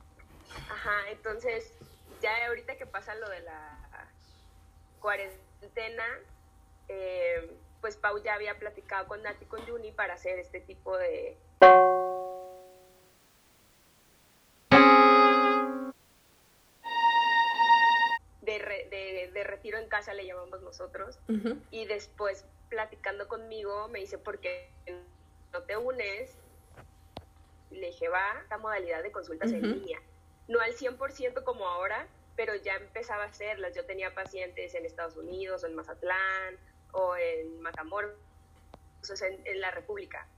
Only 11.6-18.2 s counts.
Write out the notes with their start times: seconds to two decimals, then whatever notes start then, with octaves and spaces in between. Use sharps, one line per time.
11.62 F#4 C#5 F#5 C#6
14.71 C4 C#4 G#4
16.88 A#5
17.56 A#5